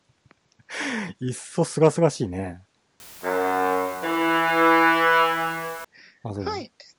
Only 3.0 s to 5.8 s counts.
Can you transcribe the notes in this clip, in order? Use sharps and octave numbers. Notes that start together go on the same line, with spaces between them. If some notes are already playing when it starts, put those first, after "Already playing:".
F#2
E3